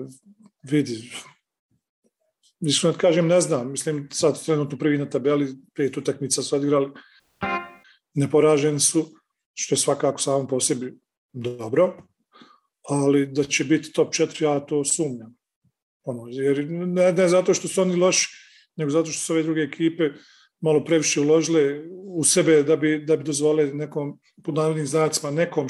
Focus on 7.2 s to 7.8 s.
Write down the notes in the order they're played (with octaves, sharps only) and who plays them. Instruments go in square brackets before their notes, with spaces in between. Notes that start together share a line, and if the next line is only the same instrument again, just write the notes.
[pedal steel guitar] G3 C4 F4